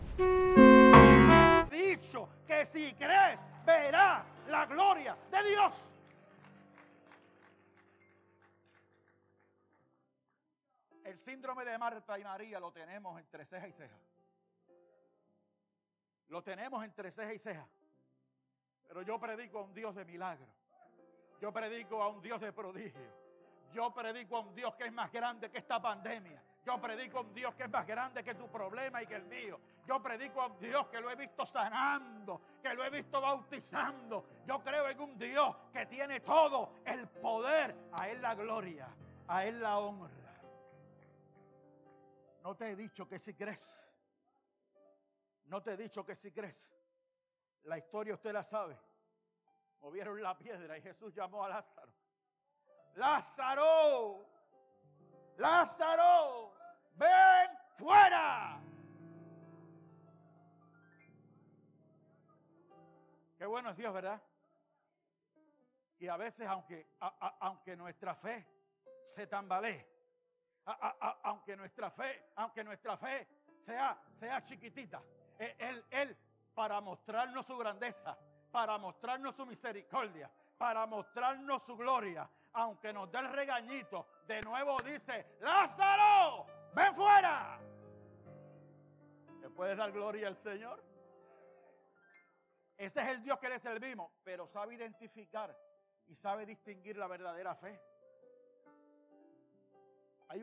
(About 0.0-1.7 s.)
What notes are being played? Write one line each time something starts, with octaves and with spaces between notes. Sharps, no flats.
F#4
A3 C4 C5
C#2 A#4 C#6
E4